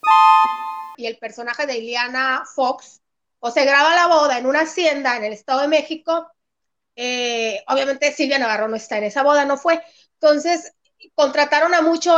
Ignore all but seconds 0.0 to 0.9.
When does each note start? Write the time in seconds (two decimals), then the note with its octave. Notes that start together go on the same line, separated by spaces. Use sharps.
0.04 D#6
0.07 A5
0.10 C6